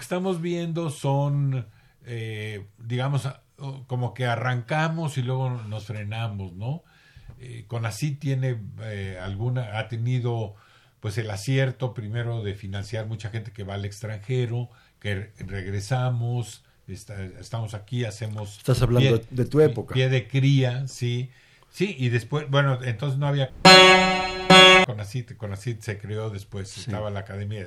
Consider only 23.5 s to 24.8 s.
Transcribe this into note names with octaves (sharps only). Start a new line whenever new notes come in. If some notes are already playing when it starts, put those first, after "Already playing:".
F#3
F#3